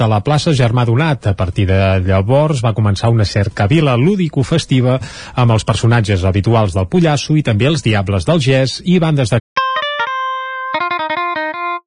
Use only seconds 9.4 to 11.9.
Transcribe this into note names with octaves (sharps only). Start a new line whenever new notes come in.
C5
D#5
D5
A#4
C5
D#4
F4
F4
D#4
D#4
F4
D#4
F4